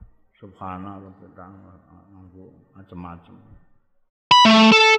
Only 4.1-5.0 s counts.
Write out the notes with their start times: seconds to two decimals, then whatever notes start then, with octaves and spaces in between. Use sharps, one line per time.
4.31 B5
4.45 A3
4.72 A4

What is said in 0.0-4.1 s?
subhana macam-macam